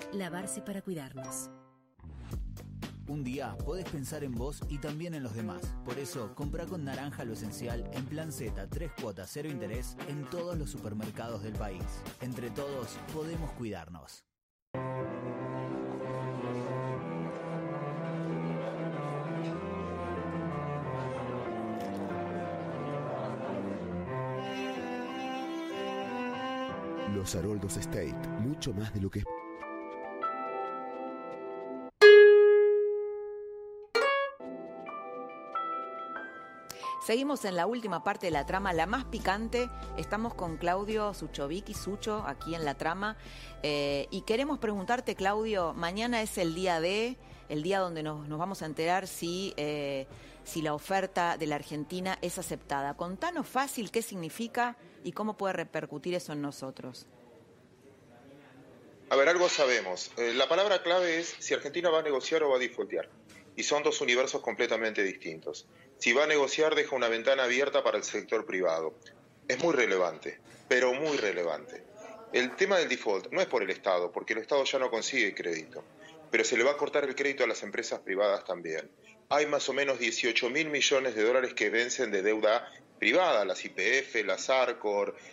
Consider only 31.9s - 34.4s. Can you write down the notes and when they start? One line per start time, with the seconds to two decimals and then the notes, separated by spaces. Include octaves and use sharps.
32.02 G#4
33.95 A#4
34.01 C#5